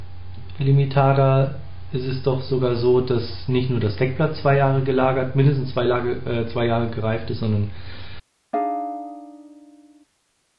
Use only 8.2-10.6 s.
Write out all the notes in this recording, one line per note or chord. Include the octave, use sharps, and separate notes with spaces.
D4 D#4 G#4 F5